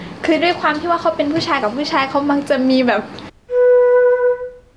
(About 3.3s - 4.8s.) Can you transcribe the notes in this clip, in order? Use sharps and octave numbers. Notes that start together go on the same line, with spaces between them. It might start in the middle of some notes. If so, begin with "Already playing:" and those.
B4